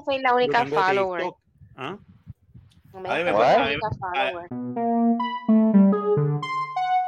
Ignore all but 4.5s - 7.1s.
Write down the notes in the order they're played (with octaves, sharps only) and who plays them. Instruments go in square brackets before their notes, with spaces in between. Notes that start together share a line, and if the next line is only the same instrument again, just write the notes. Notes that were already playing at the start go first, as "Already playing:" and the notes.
[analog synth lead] B2
A#3
B5
A3
G3
G#4
D3
C6
F#5